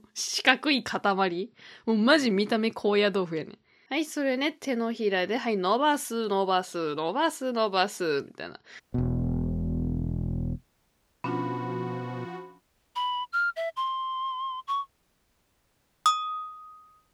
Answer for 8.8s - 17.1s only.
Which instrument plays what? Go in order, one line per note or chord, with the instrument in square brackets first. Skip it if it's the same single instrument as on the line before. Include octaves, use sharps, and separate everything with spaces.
[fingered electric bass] E1 B2
[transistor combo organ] B2 [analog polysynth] F3 F#4 [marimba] C#4 D4 F4 [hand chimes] B5
[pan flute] B5
F6
E5
C6
C#6
[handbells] D#6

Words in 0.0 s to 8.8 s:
四角い塊もうマジ見た目高野豆腐やねん。はい、それね、手のひらで、はい、伸ばす、伸ばす、伸ばす、伸ばす、みたいな。